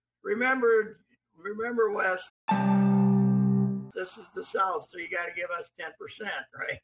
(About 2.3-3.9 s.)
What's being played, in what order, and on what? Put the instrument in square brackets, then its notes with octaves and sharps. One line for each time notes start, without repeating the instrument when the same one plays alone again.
[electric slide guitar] C3 G3 A5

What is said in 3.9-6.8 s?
This is the South, so you got to give us ten percent, right?